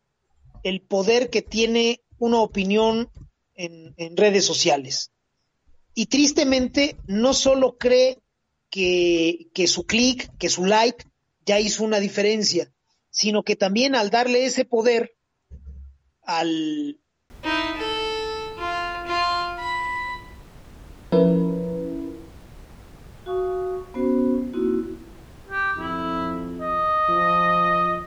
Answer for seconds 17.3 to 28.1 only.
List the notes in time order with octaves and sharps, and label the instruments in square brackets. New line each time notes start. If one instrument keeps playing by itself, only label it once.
[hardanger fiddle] D#4 E4
A4
F4
F4
B5
[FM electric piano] F3 C#4 E4 A#4 B4
[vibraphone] F#4 F5 G#5 C#6 D#6
B3 C#4 F#4 C5
A#3 C4 D#4 E4 F#4
[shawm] G4
[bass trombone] F2 [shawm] E4
[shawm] D#5
[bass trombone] F3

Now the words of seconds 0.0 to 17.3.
el poder que tiene una opinión en, en redes sociales. Y tristemente no solo cree que, que su clic, que su like ya hizo una diferencia, sino que también al darle ese poder al,